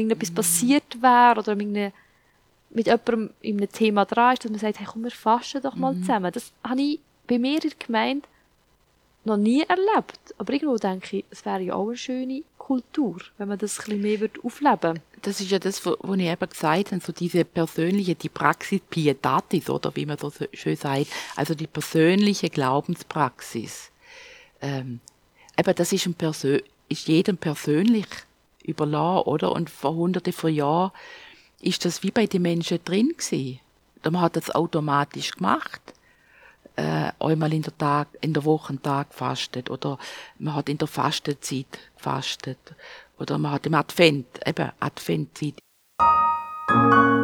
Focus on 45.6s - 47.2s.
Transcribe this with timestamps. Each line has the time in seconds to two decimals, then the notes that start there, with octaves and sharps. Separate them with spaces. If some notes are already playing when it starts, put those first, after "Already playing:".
46.00 A#5 D#6
46.68 A#2 A#3 C#4 D#6 G#6
46.91 C#6 F#6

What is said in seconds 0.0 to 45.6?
irgendetwas mm. passiert wäre, oder mit, mit jemandem in einem Thema dran ist, dass man sagt, hey komm, wir fasten doch mal mm. zusammen. Das habe ich bei mir in der Gemeinde noch nie erlebt. Aber irgendwo denke ich, es wäre ja auch eine schöne Kultur, wenn man das ein bisschen mehr aufleben würde. Das ist ja das, was ich eben gesagt habe, so diese persönliche, die Praxis Pietatis, oder wie man so schön sagt, also die persönliche Glaubenspraxis. Ähm, eben, das ist, ein Persö ist jedem persönlich überlassen, oder? Und vor hunderten von Jahren ist das wie bei den Menschen drin gewesen. Man hat das automatisch gemacht äh, einmal in der Tag, in der Woche einen Tag gefastet oder man hat in der Fastenzeit gefastet oder man hat im Advent, eben Adventzeit